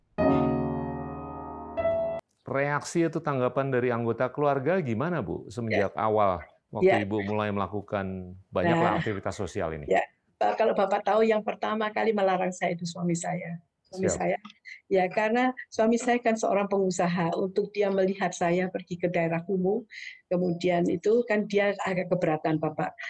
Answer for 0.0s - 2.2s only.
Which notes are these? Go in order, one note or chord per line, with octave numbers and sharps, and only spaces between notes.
D#2 C#3 F#3 D#5
E5